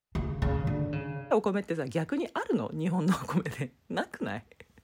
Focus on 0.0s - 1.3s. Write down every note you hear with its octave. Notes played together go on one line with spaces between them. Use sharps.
C#3
C#3
D3
C#3